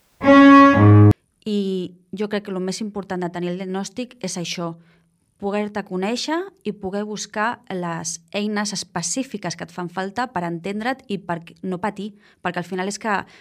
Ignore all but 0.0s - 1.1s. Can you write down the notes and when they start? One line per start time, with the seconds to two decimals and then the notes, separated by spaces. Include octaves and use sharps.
0.23 C#4
0.78 G#2